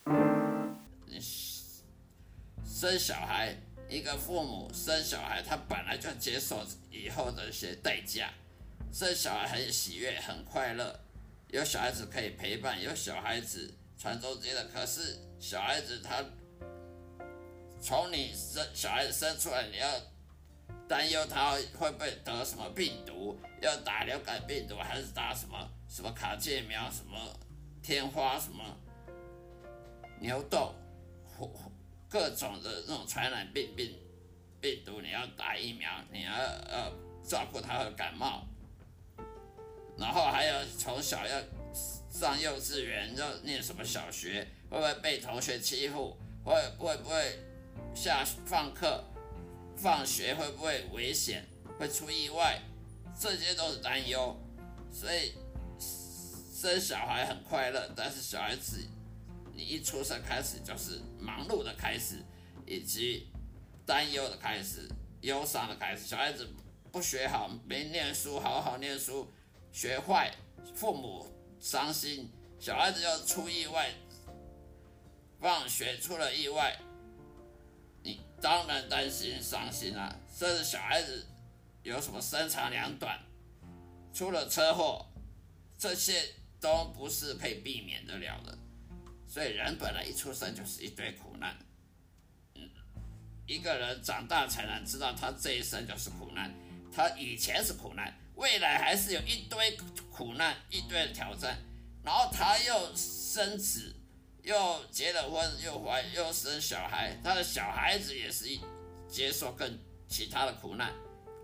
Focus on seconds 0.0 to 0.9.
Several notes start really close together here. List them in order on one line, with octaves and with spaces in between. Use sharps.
D3 D#3 D4 A3 C4